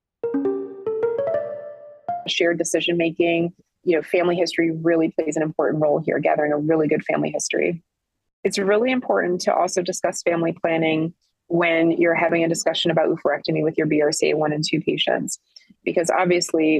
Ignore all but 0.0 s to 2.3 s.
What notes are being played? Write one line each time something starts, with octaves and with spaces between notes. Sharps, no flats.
A#4
C#4
G4
A4
A#4
C#5
E5
D5
F5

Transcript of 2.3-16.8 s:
shared decision making. You know, family history really plays an important role here, gathering a really good family history. It's really important to also discuss family planning when you're having a discussion about oophorectomy with your BRCA1 and 2 patients, because obviously